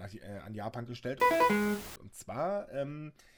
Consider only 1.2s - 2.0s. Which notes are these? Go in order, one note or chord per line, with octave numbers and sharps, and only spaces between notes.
B4
E4
B4
G#3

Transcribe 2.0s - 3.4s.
Und zwar ähm,